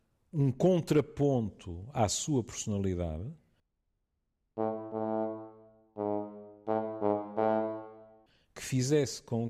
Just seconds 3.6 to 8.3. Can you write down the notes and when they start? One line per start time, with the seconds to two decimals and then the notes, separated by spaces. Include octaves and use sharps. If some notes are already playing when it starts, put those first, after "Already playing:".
4.57 A2
4.92 A2
5.97 G#2
6.67 A2
7.02 G#2
7.37 A2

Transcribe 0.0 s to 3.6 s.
um contraponto à sua personalidade